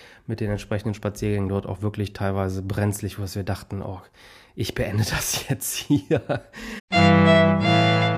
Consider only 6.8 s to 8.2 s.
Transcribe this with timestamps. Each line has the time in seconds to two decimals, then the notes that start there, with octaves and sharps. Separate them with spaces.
6.92 G2 E3 F5
7.26 E5
7.61 A2 E3 F5